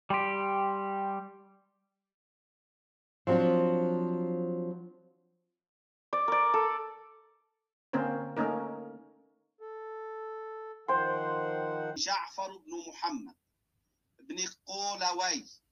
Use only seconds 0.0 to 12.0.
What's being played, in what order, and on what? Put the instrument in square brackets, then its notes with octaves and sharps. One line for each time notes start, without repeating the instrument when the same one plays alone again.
[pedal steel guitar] G3 G4 [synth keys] G5 C6
[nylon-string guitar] F3 F#3 C4 D4
[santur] D5
A#4 D5
A4
[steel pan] D3 A#3 C4 C#4 A#4 C5
A3 A#3 C#4 D#4 A#4
[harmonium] A4
[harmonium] D#3 F3 F#5 [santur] C5 G5 C6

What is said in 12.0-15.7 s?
جعفر بن محمد بن قولوي.